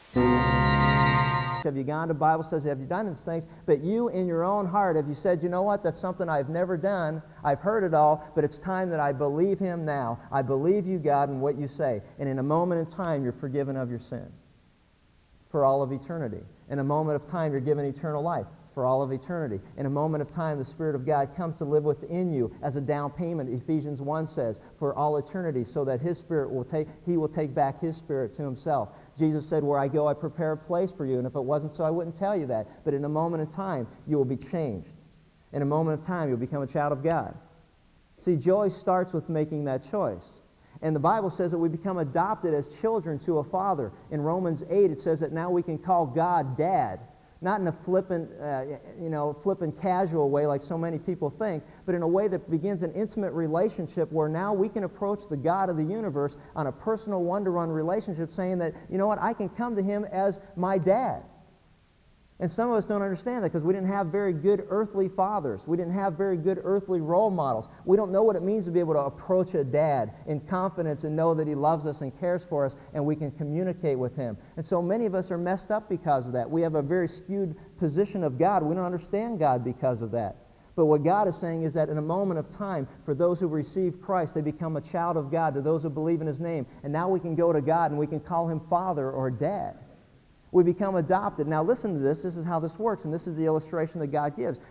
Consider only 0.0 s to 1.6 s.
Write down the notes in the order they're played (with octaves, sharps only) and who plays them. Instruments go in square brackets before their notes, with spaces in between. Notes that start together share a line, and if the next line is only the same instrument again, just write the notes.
[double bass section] C#2 [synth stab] B2 [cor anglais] F3 [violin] A#5 B6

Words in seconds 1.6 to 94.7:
have you gone to Bible studies, have you done these things, but you in your own heart, have you said, you know what, that's something I've never done, I've heard it all, but it's time that I believe him now. I believe you, God, and what you say. And in a moment in time, you're forgiven of your sin for all of eternity. In a moment of time, you're given eternal life for all of eternity. In a moment of time, the Spirit of God comes to live within you as a down payment, Ephesians 1 says, for all eternity, so that His Spirit will take, He will take back His Spirit to Himself. Jesus said, Where I go, I prepare a place for you. And if it wasn't so, I wouldn't tell you that. But in a moment of time, you will be changed. In a moment of time, you'll become a child of God. See, joy starts with making that choice. And the Bible says that we become adopted as children to a father. In Romans 8, it says that now we can call God dad. Not in a flippant, uh, you know, flippant casual way like so many people think, but in a way that begins an intimate relationship where now we can approach the God of the universe on a personal one-to-one relationship saying that, you know what, I can come to him as my dad. And some of us don't understand that because we didn't have very good earthly fathers. We didn't have very good earthly role models. We don't know what it means to be able to approach a dad in confidence and know that he loves us and cares for us and we can communicate with him. And so many of us are messed up because of that. We have a very skewed position of God. We don't understand God because of that. But what God is saying is that in a moment of time, for those who receive Christ, they become a child of God, to those who believe in his name. And now we can go to God and we can call him Father or Dad. We become adopted. Now, listen to this. This is how this works, and this is the illustration that God gives.